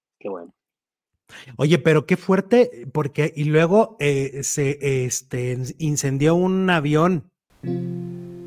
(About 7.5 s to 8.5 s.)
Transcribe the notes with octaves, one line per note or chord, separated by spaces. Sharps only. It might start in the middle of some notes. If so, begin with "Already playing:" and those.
C3 F3 C4 F4